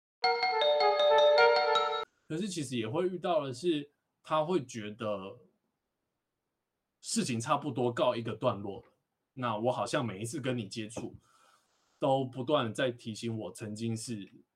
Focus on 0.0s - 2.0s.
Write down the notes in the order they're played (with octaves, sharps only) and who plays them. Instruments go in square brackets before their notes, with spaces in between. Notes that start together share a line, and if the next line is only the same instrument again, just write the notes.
[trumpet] A#4 [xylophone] F#5
[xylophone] F#5
[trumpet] A4
[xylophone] D5
[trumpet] G#4 [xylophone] F#5
[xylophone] D5
[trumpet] A4
[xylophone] D5
[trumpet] A#4 [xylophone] F#5
[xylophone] F#5
[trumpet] A4
[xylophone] E6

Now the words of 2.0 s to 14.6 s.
可是其实也会遇到的是，他会觉得事情差不多告一个段落了。那我好像每一次跟你接触，都不断在提醒我曾经是